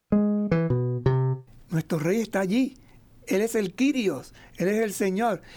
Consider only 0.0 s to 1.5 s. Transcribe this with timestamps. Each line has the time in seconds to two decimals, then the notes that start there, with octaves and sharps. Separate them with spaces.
0.12 G#3
0.51 E3
0.70 B2
1.06 C3